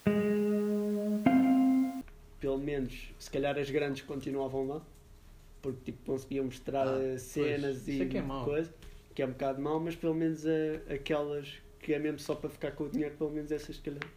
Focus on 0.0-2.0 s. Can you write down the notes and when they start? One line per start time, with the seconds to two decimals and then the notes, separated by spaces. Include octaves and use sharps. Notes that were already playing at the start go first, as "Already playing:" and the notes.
0.07 G#3
1.26 C4 F5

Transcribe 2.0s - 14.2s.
pelo menos, se calhar as grandes continuavam lá, porque tipo, conseguiam mostrar Ah, eh, pois, cenas isso e é que é coisa, que é um bocado mau, mas pelo menos eh, aquelas que é mesmo só para ficar com o dinheiro, pelo menos essas se calhar